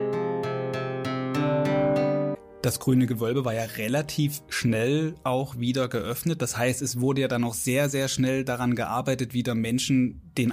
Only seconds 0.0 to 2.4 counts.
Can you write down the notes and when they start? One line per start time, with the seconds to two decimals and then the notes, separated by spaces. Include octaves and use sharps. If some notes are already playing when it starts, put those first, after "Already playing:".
Already playing: C3 G#3
0.13 F3
0.43 C3
0.73 C3
1.05 C3
1.34 D3
1.65 G3
1.96 B3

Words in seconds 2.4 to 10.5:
das grüne Gewölbe war ja relativ schnell auch wieder geöffnet. Das heißt, es wurde ja dann auch sehr, sehr schnell daran gearbeitet, wieder Menschen den